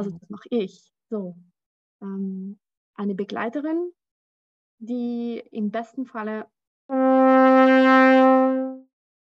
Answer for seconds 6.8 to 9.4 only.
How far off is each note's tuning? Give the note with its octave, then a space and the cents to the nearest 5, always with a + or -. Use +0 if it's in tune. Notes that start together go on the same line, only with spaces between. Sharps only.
C4 +0